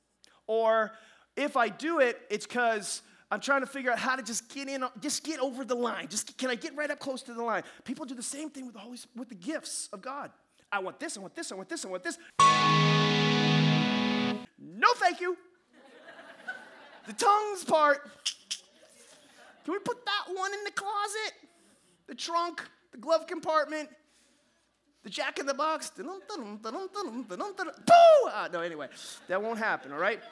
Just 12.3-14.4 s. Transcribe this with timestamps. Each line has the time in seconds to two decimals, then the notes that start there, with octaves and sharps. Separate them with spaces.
12.40 D#3 G#3 B3 C#4 C#6